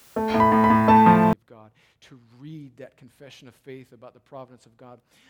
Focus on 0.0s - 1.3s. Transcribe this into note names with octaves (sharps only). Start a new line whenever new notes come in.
A3
A2
B5
A2
B5
A2
A3 A5
F3